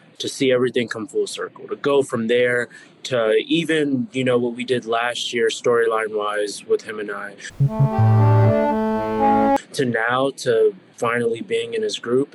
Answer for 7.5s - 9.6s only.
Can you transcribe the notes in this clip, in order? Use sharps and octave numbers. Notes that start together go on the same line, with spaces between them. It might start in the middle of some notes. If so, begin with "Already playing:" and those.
C#3
A3
C#3
G4
A2
D4
A3
A3
A2
C#4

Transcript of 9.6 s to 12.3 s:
to now to finally being in his group.